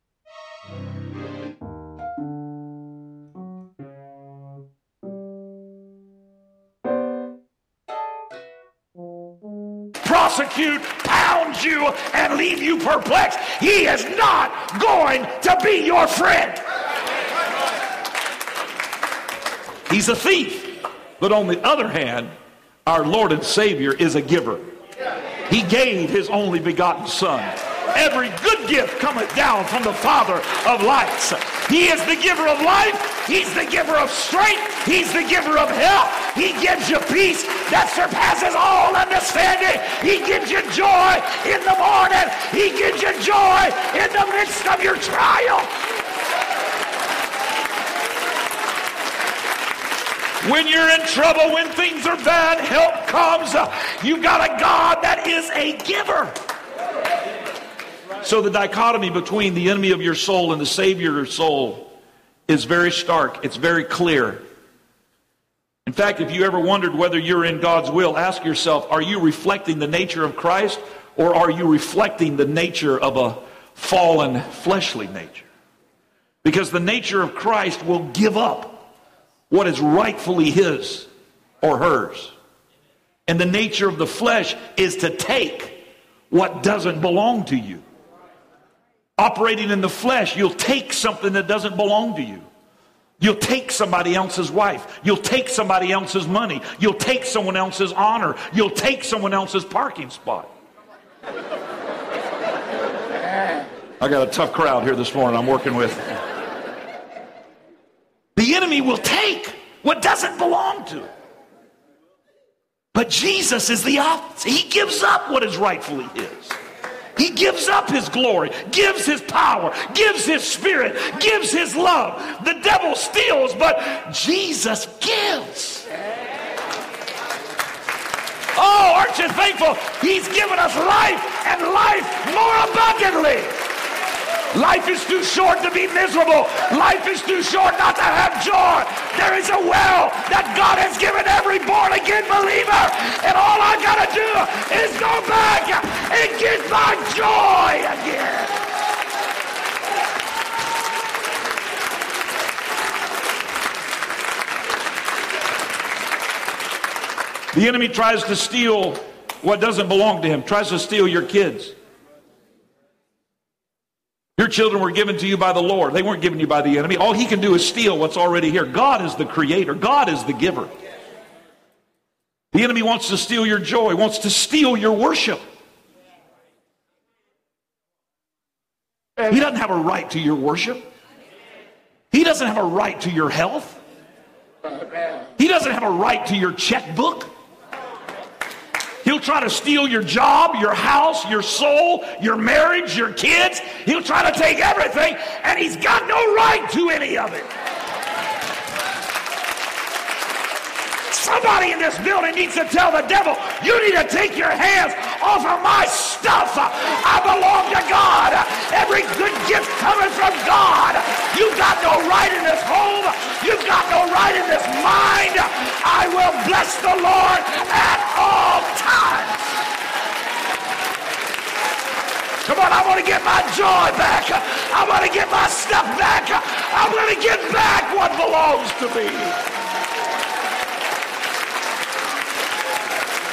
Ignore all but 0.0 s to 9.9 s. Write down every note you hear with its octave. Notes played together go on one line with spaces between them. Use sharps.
D#5 E5 A#5 C#6
G2 C3 E3
A#3 D4 D#4 G4 G#4 C5
D#2
F5
D3
F#3
C#3
G3
B3 G4 C5 D5
G#4 A4 D5 D#5 F#5 A5
F#4 B4 E5
F3
G#3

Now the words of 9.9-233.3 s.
prosecute, pound you, and leave you perplexed. He is not going to be your friend. He's a thief. But on the other hand, our Lord and Savior is a giver. He gave his only begotten Son. Every good gift cometh down from the Father of lights. He is the giver of life. He's the giver of strength. He's the giver of health. He gives you peace that surpasses all understanding. He gives you joy in the morning. He gives you joy in the midst of your trial. When you're in trouble, when things are bad, help comes. You've got a God that is a giver. So the dichotomy between the enemy of your soul and the Savior of your soul is very stark. It's very clear. In fact, if you ever wondered whether you're in God's will, ask yourself are you reflecting the nature of Christ or are you reflecting the nature of a fallen fleshly nature? Because the nature of Christ will give up what is rightfully his or hers. And the nature of the flesh is to take what doesn't belong to you. Operating in the flesh, you'll take something that doesn't belong to you. You'll take somebody else's wife. You'll take somebody else's money. You'll take someone else's honor. You'll take someone else's parking spot. I got a tough crowd here this morning I'm working with. The enemy will take what doesn't belong to him. But Jesus is the opposite. He gives up what is rightfully his. He gives up his glory, gives his power, gives his spirit, gives his love. The devil steals, but Jesus gives. Oh, aren't you thankful? He's given us life and life more abundantly. Life is too short to be miserable. Life is too short not to have joy. There is a well that God has given every born again believer. And all I got to do is go back and get my joy again. The enemy tries to steal what doesn't belong to him, tries to steal your kids. Your children were given to you by the Lord. They weren't given you by the enemy. All he can do is steal what's already here. God is the creator, God is the giver. The enemy wants to steal your joy, wants to steal your worship. He doesn't have a right to your worship. He doesn't have a right to your health. He doesn't have a right to your checkbook. He'll try to steal your job, your house, your soul, your marriage, your kids. He'll try to take everything, and he's got no right to any of it. Somebody in this building needs to tell the devil, you need to take your hands off of my stuff. I belong to God. Every good gift coming from God. You've got no right in this home. You've got no right in this mind. I will bless the Lord at all times. Come on, I want to get my joy back. I want to get my stuff back. I want to get back what belongs to me.